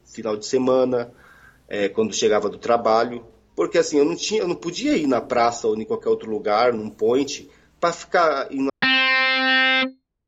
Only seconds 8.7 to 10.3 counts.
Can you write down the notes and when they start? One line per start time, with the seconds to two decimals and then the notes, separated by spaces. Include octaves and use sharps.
8.83 C4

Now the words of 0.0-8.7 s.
final de semana, é, quando chegava do trabalho, porque assim, eu não tinha, eu não podia ir na praça ou em qualquer outro lugar, num point, para ficar indo